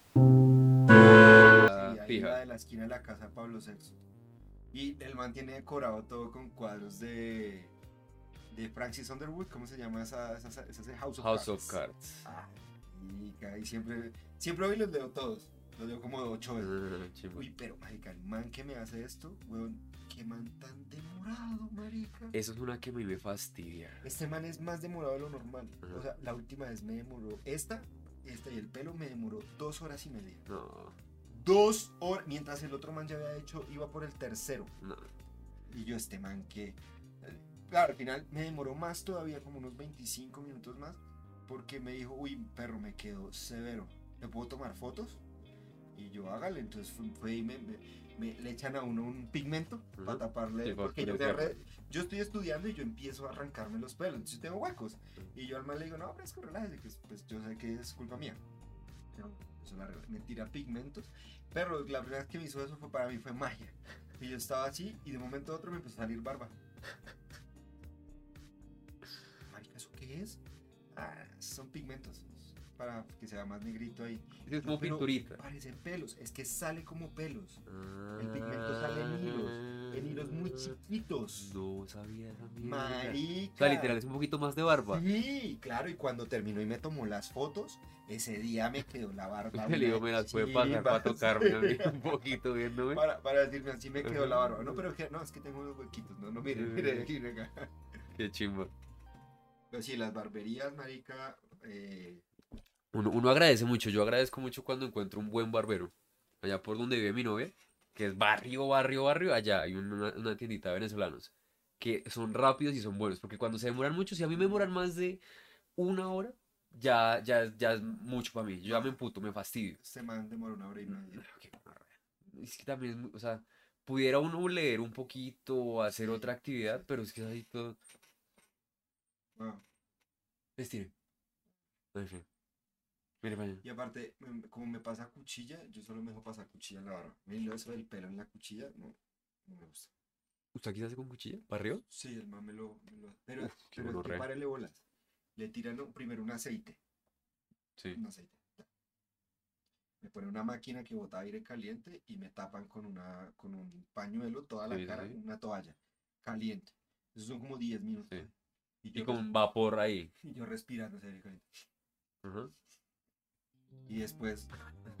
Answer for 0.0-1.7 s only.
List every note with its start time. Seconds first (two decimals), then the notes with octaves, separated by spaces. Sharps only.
0.16 C3
0.89 A2 C4 F4 A4 B4 C#5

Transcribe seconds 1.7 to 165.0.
sí, ahí la fija. de la esquina de la casa de Pablo VI. Y el man tiene decorado todo con cuadros de. De Francis Underwood, ¿cómo se llama esa, esa, esa- House of House Cards? of Cards. Ah, y caí siempre, siempre hoy los leo todos. Los leo como ocho veces. Chimba. Uy, pero marica, el man que me hace esto, weón, qué man tan demorado, marica. Eso es una que a mí me fastidia. Este man es más demorado de lo normal. O sea, la última vez me demoró, esta, esta y el pelo me demoró dos horas y media. No, Dos horas, mientras el otro man ya había hecho, iba por el tercero. no. Y yo, este man que. Claro, al final me demoró más todavía, como unos 25 minutos más, porque me dijo, uy, perro, me quedó severo. ¿Le puedo tomar fotos? Y yo, hágale. Entonces fue, fue y me, me- me- le echan a uno un pigmento para taparle. Sí, porque yo, me estoy estudiando y yo empiezo a arrancarme los pelos. Entonces tengo huecos. Y yo al man le digo, no, fresco, relájese, que pues yo sé que es culpa mía. No, eso la me tira pigmentos. Pero la primera vez que me hizo eso fue para mí, fue magia. Y yo estaba así y de un momento a otro me empezó a salir barba. Ah, son pigmentos. Para que sea más negrito ahí. Es como Pero pinturita. Parecen pelos. Es que sale como pelos. El pigmento sale en hilos, En hilos muy chiquitos. No sabía esa. Marica. O sea, literal, es un poquito más de barba. Sí, claro, y cuando terminó y me tomó las fotos, ese día me quedó la barba. Le digo, me las pasar para tocarme a mí sí. un poquito viéndome. Para, para decirme así me quedó la barba. No, pero que, no, es que tengo unos huequitos. No, no, mire, mire, aquí. Qué chimba. Pero sí, las barberías, marica, eh, Uno, uno agradece mucho, yo agradezco mucho cuando encuentro un buen barbero. Allá por donde vive mi novia, que es barrio, barrio, barrio, allá hay una, una tiendita de venezolanos que son rápidos y son buenos, porque cuando se demoran mucho, si a mí me demoran más de una hora, ya, ya, ya es mucho para mí. Yo ya me emputo, me fastidio. este man demora una hora y media. Es que también, es muy- o sea, pudiera uno leer un poquito o hacer otra actividad, pero es que es ahí todo. Ah, Estire. En fin. Mire allá. Y aparte, me- como me pasa cuchilla, yo solo me dejo pasar cuchilla en la barba. Miren eso del pelo en la cuchilla, no, no me gusta. ¿Usted aquí se hace con cuchilla? ¿Barrio? Sí, el man me lo... me lo- pero Uf, qué pero es que párele bolas. Le tiran un- primero un aceite. Sí. un aceite. Me ponen una máquina que bota aire caliente y me tapan con, una, con un pañuelo toda la Sí, cara, sí. una toalla caliente. Esos son como 10 minutos. Sí. Y, con vapor ahí. y yo respirando caliente. Ajá. Y después